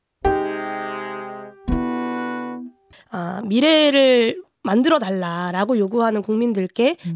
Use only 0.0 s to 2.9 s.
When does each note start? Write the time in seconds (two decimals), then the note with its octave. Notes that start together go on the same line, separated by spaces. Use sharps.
0.25 C3 G#3 D#4 G4
1.68 D3 B3 E4 F#4 B4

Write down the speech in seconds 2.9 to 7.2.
아, 미래를 만들어 달라라고 요구하는 국민들께 음.